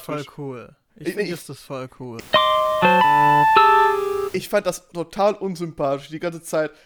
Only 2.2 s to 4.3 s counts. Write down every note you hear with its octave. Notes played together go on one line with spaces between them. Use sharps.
D#5 C6 D6
F#3 C5 A5
D3 B5
G4 G#4 E6